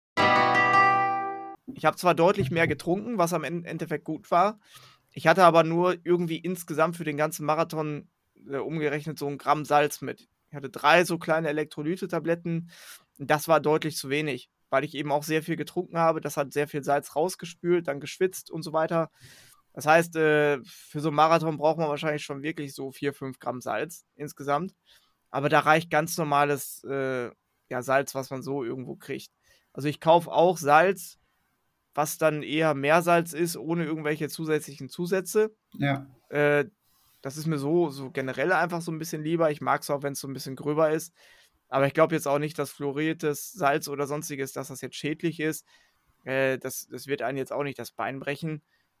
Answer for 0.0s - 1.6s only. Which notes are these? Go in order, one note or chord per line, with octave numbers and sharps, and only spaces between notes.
B2 G3 B3 E4
F#4
G4
G4